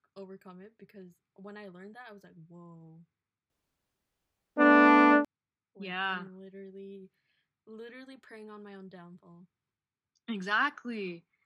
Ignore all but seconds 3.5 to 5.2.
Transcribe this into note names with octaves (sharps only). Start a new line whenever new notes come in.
A3 B3 D4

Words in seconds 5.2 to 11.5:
Like, Yeah. I'm literally, literally preying on my own downfall. Exactly.